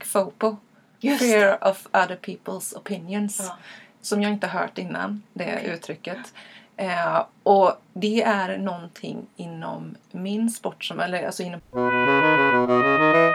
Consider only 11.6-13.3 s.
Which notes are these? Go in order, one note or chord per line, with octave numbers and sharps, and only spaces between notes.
B2 B4
B2
C#3
D#3
C#3
B2
B2 D#5
C#3
D#3
E3